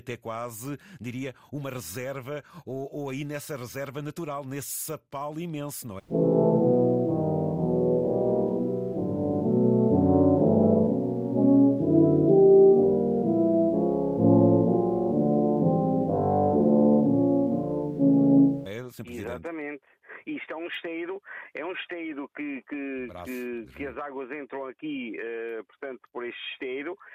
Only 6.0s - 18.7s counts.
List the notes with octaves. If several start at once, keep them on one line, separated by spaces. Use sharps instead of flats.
C#2 C3 E3 A3
B2 F#3 B3 E4
G1 G2 D#3
E2 B2 F#3
B1 A#2 G3 A#3 D#4
B2 F#3 B3 E4 G4
A1 G2 D3 F#3
B2 F#3 A3
F#2 D3 F#3
G#1 G2 E3 A3
B2 F#3 A#3 C#4
B2 G#3 C#4
F#2 D3 F#3 B3 E4
D3 F3 A#3 D#4 G4
F2 D3 G3 A#3
A#2 F3 G#3 B3 E4
C#2 C#3 F3
A2 F3 A#3 C#4
A#1 A#2 F#3
D2 D3 F3
A#1 G#2 E3 G3 C4
G1 G2 D3
D2 D3 F3
A#2 F3 A#3 C#4
D#2 D3 F3
C#2 C#3 E3 A3 C#4